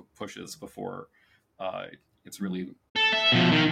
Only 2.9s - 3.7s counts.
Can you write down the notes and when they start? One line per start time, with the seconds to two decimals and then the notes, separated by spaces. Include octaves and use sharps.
2.96 A4
3.13 E5
3.32 B2 F3
3.52 D#3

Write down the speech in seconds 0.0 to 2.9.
pushes before uh, it's really